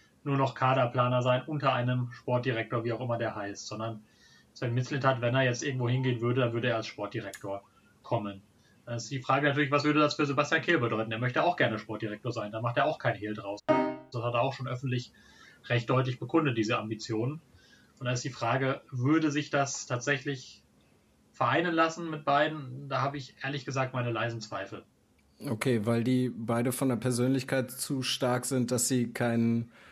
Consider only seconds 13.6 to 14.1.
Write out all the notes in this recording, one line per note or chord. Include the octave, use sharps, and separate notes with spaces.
C3 D#4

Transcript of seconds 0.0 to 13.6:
nur noch Kaderplaner sein unter einem Sportdirektor, wie auch immer der heißt, sondern Sven Mislintat, wenn er jetzt irgendwo hingehen würde, dann würde er als Sportdirektor kommen. Dann ist die Frage natürlich, was würde das für Sebastian Kehl bedeuten? Er möchte auch gerne Sportdirektor sein, da macht er auch kein Hehl draus.